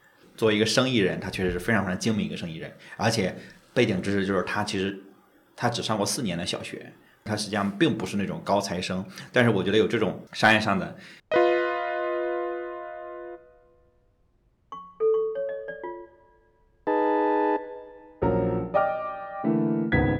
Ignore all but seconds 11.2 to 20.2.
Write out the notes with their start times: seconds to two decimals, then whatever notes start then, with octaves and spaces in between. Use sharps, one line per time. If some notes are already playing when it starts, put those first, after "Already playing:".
11.32 F4 B4 D#5
14.72 C#6
15.00 A4
15.14 C#6
15.35 C#5
15.49 D#5
15.68 D5
15.84 F4
16.87 D#4 G#4 B4 A5
18.22 A#1 F3 F#3 C#4 A#4
18.74 D5 D#5 G5 D6 F6
19.43 D3 E3 A3 A#3
19.92 G#1 C#2 D#3 B3 G#6 B6